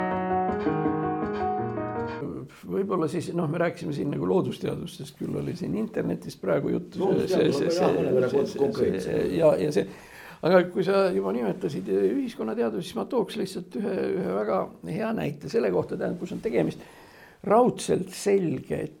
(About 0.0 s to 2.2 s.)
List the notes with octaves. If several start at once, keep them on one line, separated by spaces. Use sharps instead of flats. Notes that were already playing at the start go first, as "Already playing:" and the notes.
Already playing: F#3 D#4
F#3
F#4
G#3
D#3
D#3
F#4
G#3
F#4
A#2
D#4
A#3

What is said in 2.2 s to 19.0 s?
võib-olla siis noh, me rääkisime siin nagu loodusteadustest, küll oli siin internetist praegu juttu. ja, ja see, aga kui sa juba nimetasid ühiskonnateadusi, siis ma tooks lihtsalt ühe, ühe väga hea näite selle kohta, tähendab, kus on tegemist raudselt selge